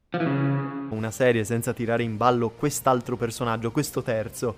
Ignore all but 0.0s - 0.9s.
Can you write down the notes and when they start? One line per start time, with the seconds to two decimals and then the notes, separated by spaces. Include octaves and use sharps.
0.14 F3
0.20 E3
0.26 C#3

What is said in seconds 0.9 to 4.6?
una serie senza tirare in ballo quest'altro personaggio, questo terzo,